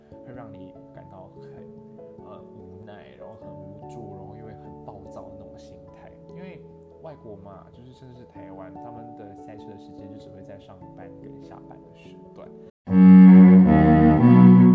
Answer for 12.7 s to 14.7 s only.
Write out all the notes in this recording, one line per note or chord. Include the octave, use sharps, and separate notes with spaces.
F#2
D#2
B2 F#3